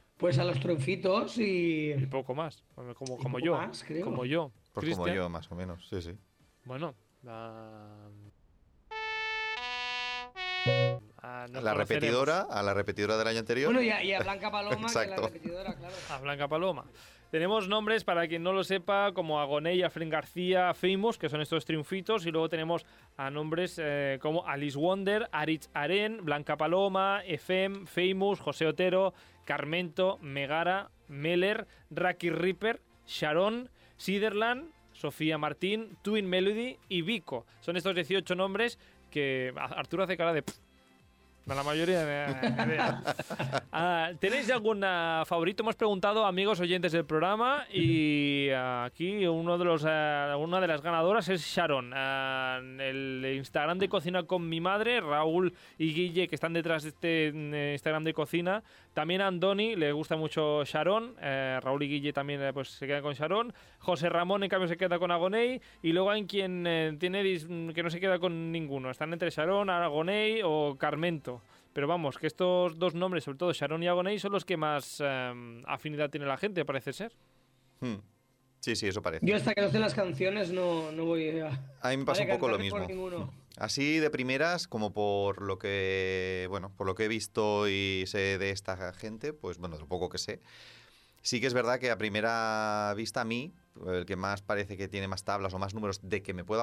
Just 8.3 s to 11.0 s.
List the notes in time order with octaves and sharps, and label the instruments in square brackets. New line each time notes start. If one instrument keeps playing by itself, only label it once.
[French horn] A4
B3
F#4
[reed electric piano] B2 B4 C#5